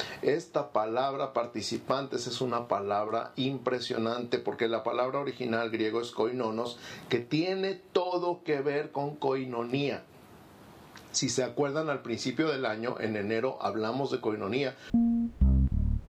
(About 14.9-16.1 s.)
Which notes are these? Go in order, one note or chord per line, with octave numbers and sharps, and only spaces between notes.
A#3
C2
D1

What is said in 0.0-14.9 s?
Esta palabra participantes es una palabra impresionante porque la palabra original griego es koinonos que tiene todo que ver con koinonía. Si se acuerdan al principio del año, en enero, hablamos de koinonía